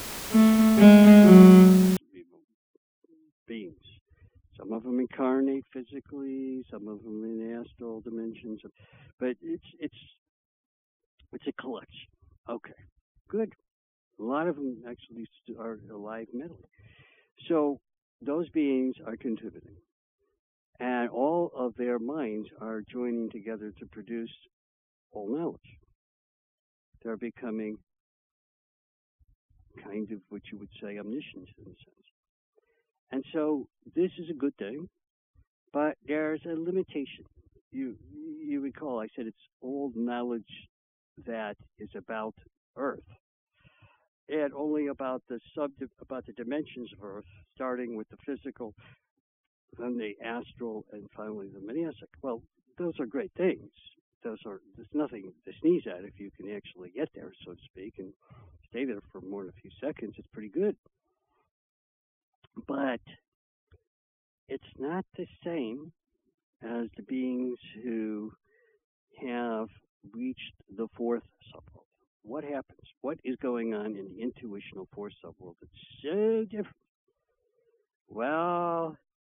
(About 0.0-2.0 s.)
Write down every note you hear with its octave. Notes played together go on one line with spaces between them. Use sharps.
A3
G#3
F#3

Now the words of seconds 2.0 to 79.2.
of people, beings. Some of them incarnate physically, some of them in astral dimensions, but it's it's it's a collection. Okay, good. A lot of them actually are alive mentally. So those beings are contributing, and all of their minds are joining together to produce all knowledge. They're becoming kind of what you would say omniscient in a sense. And so this is a good thing, but there's a limitation. You you recall I said it's all knowledge that is about Earth, and only about the sub about the dimensions of Earth, starting with the physical, then the astral, and finally the manasic. Well, those are great things. Those are there's nothing to sneeze at if you can actually get there, so to speak, and stay there for more than a few seconds. It's pretty good. But it's not the same as the beings who have reached the fourth subworld. What happens? What is going on in the intuitional fourth subworld It's so different? Well,